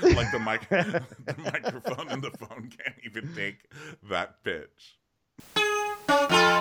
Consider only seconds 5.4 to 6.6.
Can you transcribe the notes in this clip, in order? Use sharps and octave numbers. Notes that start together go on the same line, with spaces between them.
G#4
C#4
F2 F4 A4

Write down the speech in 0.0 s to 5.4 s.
Like the, mic- the microphone in the phone can't even take that pitch.